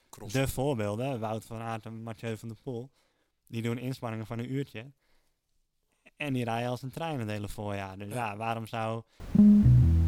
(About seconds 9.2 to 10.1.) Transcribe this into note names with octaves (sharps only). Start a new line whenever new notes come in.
G3 G#3
C2 B2
E2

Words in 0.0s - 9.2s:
De voorbeelden. Wout van Aert en Mathieu van der Poel. Die doen inspanningen van een uurtje. En die rijden als een trein het hele voorjaar. Dus ja, waarom zou...